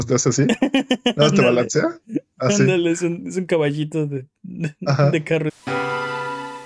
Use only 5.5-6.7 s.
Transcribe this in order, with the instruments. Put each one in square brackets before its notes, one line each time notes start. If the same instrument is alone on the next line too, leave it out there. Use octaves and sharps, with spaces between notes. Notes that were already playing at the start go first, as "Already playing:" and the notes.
[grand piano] C#3 B3 G4 [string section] A5 B5